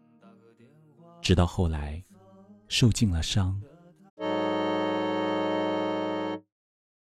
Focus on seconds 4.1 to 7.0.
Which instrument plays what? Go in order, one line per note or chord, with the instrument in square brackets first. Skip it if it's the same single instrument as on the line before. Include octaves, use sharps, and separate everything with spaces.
[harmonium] G#2 F#3 D#4 A4 C#5 D#5